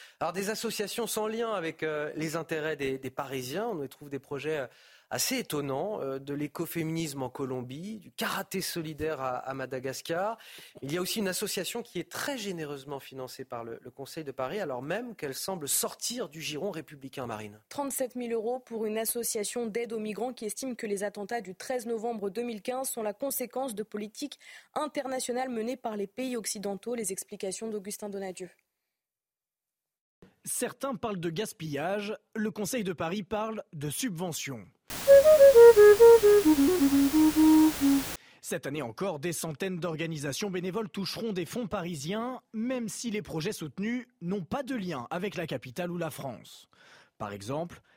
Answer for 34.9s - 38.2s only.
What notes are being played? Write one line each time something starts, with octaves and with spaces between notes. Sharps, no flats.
C#5
D#5
C#5
A#4
G#4
A#4
G#4
D#4
C#4
F#4
C#4
C#4
D#4
D#4
C#4